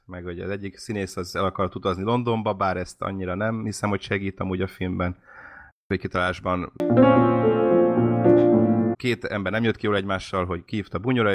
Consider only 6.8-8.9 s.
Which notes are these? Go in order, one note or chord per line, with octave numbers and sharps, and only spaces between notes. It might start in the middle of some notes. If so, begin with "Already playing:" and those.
Already playing: F3 D4
A#2
C4
C#4
A#2
A3
F3
A#2
F3 D4
A2
A2